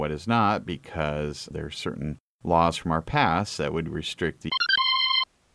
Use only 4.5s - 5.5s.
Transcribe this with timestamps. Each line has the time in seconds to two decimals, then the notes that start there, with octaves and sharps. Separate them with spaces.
4.52 C6
4.60 F6
4.69 G6
4.77 C6